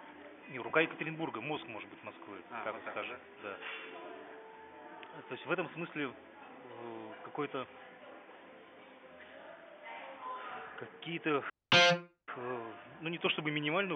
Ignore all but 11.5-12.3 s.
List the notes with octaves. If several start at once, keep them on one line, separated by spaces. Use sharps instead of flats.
F3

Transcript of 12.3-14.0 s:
э, ну не то чтобы минимальное